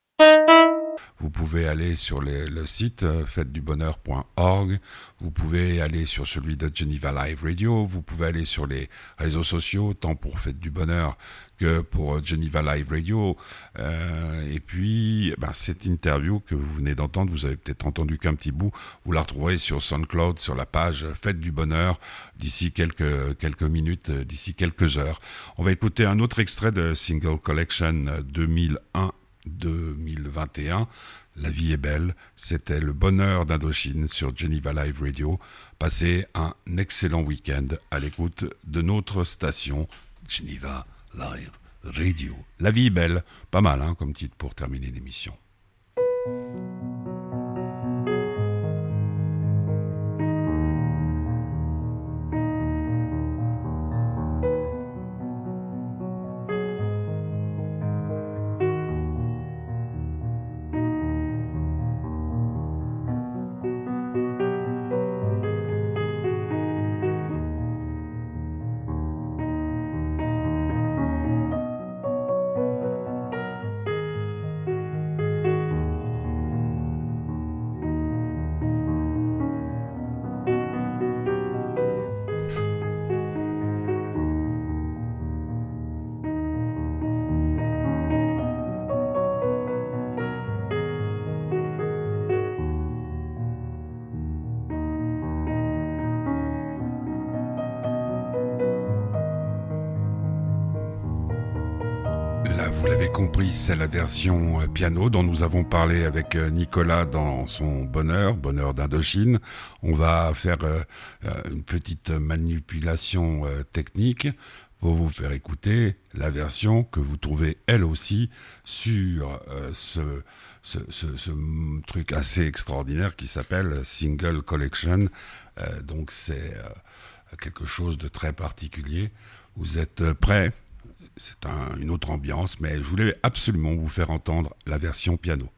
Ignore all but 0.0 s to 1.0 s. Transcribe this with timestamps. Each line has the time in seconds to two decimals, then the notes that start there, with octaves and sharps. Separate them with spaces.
0.20 D#4
0.48 E4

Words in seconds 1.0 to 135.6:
Vous pouvez aller sur le site euh, Vous pouvez aller sur celui de Geneva Live Radio. Vous pouvez aller sur les réseaux sociaux, tant pour Fête du Bonheur que pour Geneva Live Radio. Euh, et puis, eh ben, cette interview que vous venez d'entendre, vous avez peut-être entendu qu'un petit bout, vous la retrouverez sur SoundCloud, sur la page Fête du Bonheur, d'ici quelques, minutes, euh, d'ici quelques heures. On va écouter un autre extrait de Single Collection 2001-2021. La vie est belle, c'était le bonheur d'Indochine sur Geneva Live Radio. Passez un excellent week-end à l'écoute de notre station Geneva Live Radio. La vie est belle, pas mal hein, comme titre pour terminer l'émission. C'est la version euh, piano dont nous avons parlé avec euh, Nicolas dans son bonheur, bonheur d'Indochine. On va faire euh, une petite manipulation technique pour vous faire écouter la version que vous trouvez elle aussi sur ce, ce, ce, truc assez extraordinaire qui s'appelle Single Collection. donc c'est quelque chose de très particulier. Vous êtes prêts? C'est une autre ambiance, mais je voulais absolument vous faire entendre la version piano.